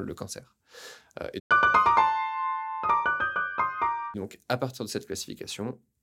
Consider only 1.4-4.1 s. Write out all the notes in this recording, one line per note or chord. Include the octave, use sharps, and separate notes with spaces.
D6 F#6
D6 F#6
C6 D#6
A#5 D6
A5 C6
D#6
A#5 D6
D6 F#6
D#6 G6
D6 F#6
C6 D#6
A#5 D6